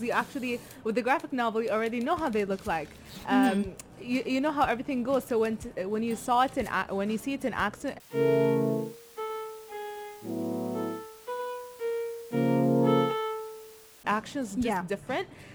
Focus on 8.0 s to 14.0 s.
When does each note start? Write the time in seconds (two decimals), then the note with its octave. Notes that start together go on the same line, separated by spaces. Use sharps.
8.12 C#3 E3 A3 A#4
9.18 A4
9.69 G#4
10.23 A2 F#3 B3 E4
10.75 A4
11.27 B4
11.80 A#4
12.32 C#3 F3 A#3 A#4
12.84 A4